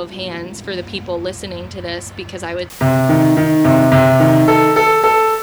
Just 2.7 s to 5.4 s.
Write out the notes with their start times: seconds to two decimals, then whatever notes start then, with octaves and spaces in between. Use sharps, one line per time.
2.81 C3
3.09 D#3
3.37 D#3
3.64 C3
3.92 C3
4.20 D#3
4.48 A4
4.76 A4
5.04 A4